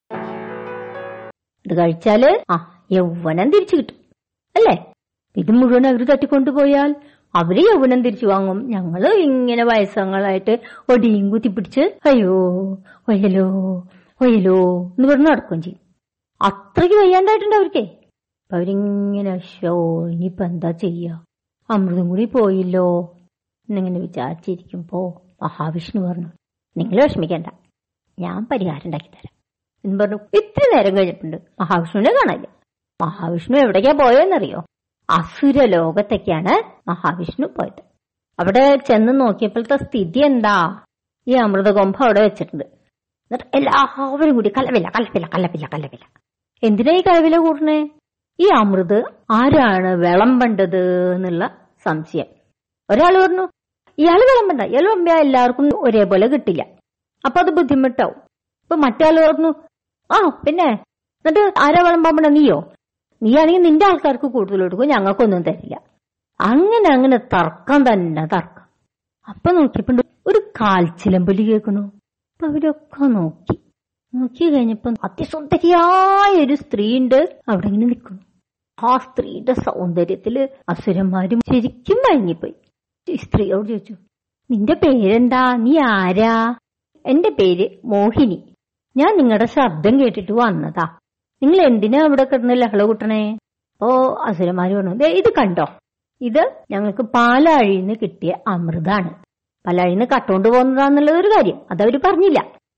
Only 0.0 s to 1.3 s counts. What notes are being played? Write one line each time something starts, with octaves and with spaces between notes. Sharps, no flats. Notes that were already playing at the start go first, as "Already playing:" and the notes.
A1 A2 F#3 A3 A5
G#5
B4
B4
C#5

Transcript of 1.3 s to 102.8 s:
ഇത് കഴിച്ചാൽ ആ യൗവനം തിരിച്ചു കിട്ടും. അല്ലേ? ഇത് മുഴുവൻ അവർ തട്ടിക്കൊണ്ടുപോയാൽ അവർ യൗവനം തിരിച്ചു വാങ്ങും. ഞങ്ങൾ ഇങ്ങനെ വയസ്സങ്ങളായിട്ട് ഒടിയും കുത്തിപ്പിടിച്ച് അയ്യോ ഒയ്യലോ ഒയ്യലോ എന്ന് പറഞ്ഞ് നടക്കുകയും ചെയ്യും. അത്രയ്ക്ക് വയ്യാണ്ടായിട്ടുണ്ട് അവർക്കേ. അപ്പൊ അവരിങ്ങനെ ഷോ ഇനിയിപ്പോ എന്താ ചെയ്യാ? അമൃതം കൂടി പോയില്ലോ. എന്നിങ്ങനെ വിചാരിച്ചിരിക്കുമ്പോ മഹാവിഷ്ണു പറഞ്ഞു നിങ്ങൾ വിഷമിക്കണ്ട ഞാൻ പരിഹാരം ഉണ്ടാക്കി തരാം. എന്ന് പറഞ്ഞു. ഇത്ര നേരം കഴിഞ്ഞിട്ടുണ്ട്. മഹാവിഷ്ണുവിനെ കാണാനില്ല. മഹാവിഷ്ണു എവിടേക്കാ പോയെന്നറിയോ? അസുര ലോകത്തേക്കാണ് മഹാവിഷ്ണു പോയത്. അവിടെ ചെന്ന് നോക്കിയപ്പോഴത്തെ സ്ഥിതി എന്താ? ഈ അമൃതകൊമ്പ അവിടെ വെച്ചിട്ടുണ്ട്. എന്നിട്ട് എല്ലാവരും കൂടി കലവില്ല കലപ്പില്ല കലപ്പില്ല കലപ്പില്ല എന്തിനാ ഈ കലവില കൂടണേ? ഈ അമൃത് ആരാണ് വിളമ്പേണ്ടത് എന്നുള്ള സംശയം. ഒരാൾ പറഞ്ഞു ഇയാൾ വിളമ്പണ്ട ഇയാൾ വിളമ്പിയാൽ എല്ലാവർക്കും ഒരേപോലെ കിട്ടില്ല. അപ്പൊ അത് ബുദ്ധിമുട്ടാവും. ഇപ്പൊ മറ്റാൾ പറഞ്ഞു ആ പിന്നെ എന്നിട്ട് ആരാ വിളമ്പാൻ നീയോ? നീയാണെങ്കിൽ നിന്റെ ആൾക്കാർക്ക് കൂടുതൽ കൊടുക്കും ഞങ്ങൾക്കൊന്നും തരില്ല. അങ്ങനെ അങ്ങനെ തർക്കം തന്നെ തർക്കം. അപ്പൊ നോക്കിയപ്പോ ഒരു കാൽച്ചിലമ്പലി കേൾക്കണു. അപ്പൊ അവരൊക്കെ നോക്കി. നോക്കി കഴിഞ്ഞപ്പോ അതിസുന്ദരിയായ ഒരു സ്ത്രീ ഉണ്ട് അവിടെ ഇങ്ങനെ നിൽക്കുന്നു. ആ സ്ത്രീയുടെ സൗന്ദര്യത്തിൽ അസുരന്മാരും ശരിക്കും മയങ്ങിപ്പോയി. ഈ സ്ത്രീയോട് ചോദിച്ചു നിന്റെ പേരെന്താ? നീ ആരാ? എന്റെ പേര് മോഹിനി. ഞാൻ നിങ്ങളുടെ ശബ്ദം കേട്ടിട്ട് വന്നതാ. നിങ്ങൾ എന്തിനാ അവിടെ കിടന്ന് ലഹള കൂട്ടണേ? ഓ അസുരന്മാര് പറഞ്ഞു "ദേ ഇത് കണ്ടോ? ഇത് ഞങ്ങൾക്ക് പാലാഴിയിൽ നിന്ന് കിട്ടിയ അമൃതാണ്. പാലാഴിന്ന് കട്ടുകൊണ്ട് പോകുന്നതാന്നുള്ളത് ഒരു കാര്യം. അതവര് പറഞ്ഞില്ല.